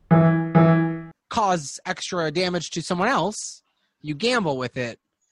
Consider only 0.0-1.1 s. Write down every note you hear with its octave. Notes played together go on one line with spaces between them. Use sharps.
E3
E3